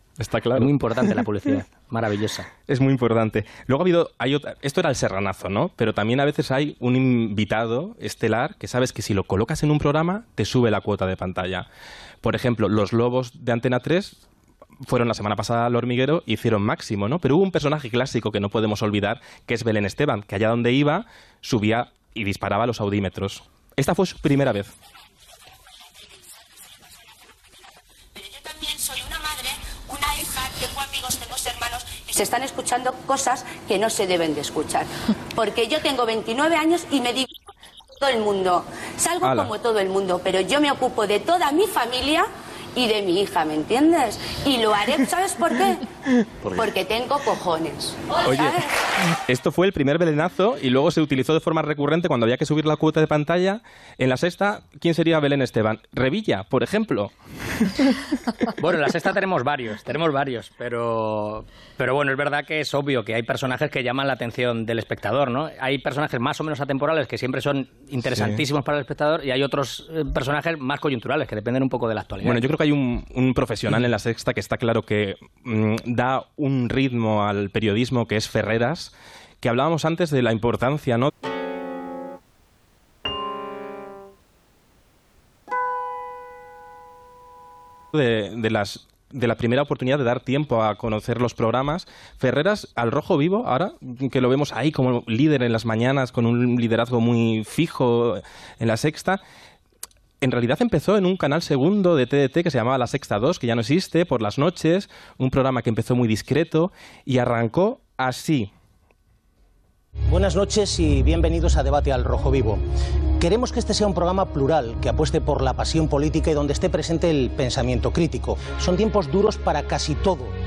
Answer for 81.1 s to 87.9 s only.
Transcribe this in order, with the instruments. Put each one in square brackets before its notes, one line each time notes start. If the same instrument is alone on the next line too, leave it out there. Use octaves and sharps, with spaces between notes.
[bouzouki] F3 F#3 C#4 [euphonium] C4 [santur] A4 C#6
[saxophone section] C#3 G#3 [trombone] G3 [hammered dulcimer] C6 [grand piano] F7
[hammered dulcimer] B4 G#5